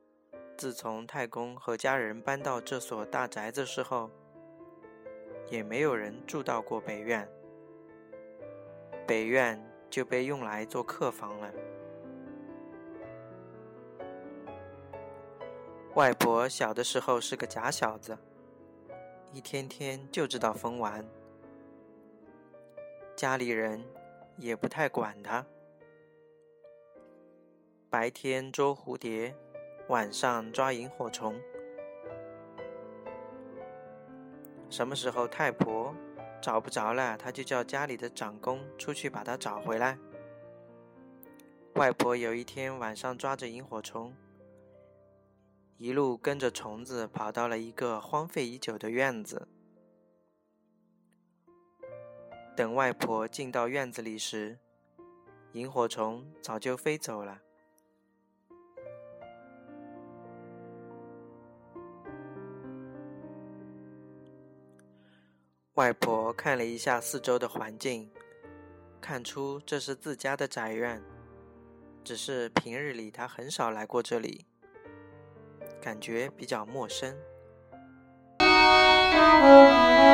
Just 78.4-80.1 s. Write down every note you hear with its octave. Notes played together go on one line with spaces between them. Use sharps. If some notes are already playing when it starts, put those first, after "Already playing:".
Already playing: D#4 F#4
D#4 E4
C#4
B3
C#4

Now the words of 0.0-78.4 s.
自从太公和家人搬到这所大宅子之后，也没有人住到过北院。北院就被用来做客房了。外婆小的时候是个假小子，一天天就知道疯玩，家里人也不太管她。白天捉蝴蝶，晚上抓萤火虫。什么时候太婆找不着了，他就叫家里的长工出去把它找回来。外婆有一天晚上抓着萤火虫，一路跟着虫子跑到了一个荒废已久的院子。等外婆进到院子里时，萤火虫早就飞走了。外婆看了一下四周的环境，看出这是自家的宅院，只是平日里她很少来过这里，感觉比较陌生。